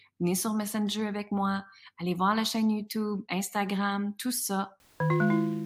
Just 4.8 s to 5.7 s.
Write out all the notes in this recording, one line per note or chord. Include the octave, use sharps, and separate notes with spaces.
D#3
F4
G#3
E4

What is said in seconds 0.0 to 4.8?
Venez sur Messenger avec moi. Allez voir la chaîne YouTube, Instagram, tout ça.